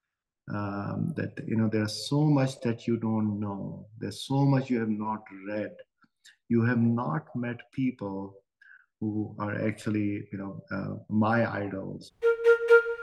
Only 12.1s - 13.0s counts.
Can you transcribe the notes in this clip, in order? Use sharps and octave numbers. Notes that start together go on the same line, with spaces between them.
A#4
A#4
A#4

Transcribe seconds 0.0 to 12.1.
um, that you know there's so much that you don't know. There's so much you have not read. You have not met people who are actually you know uh, my idols.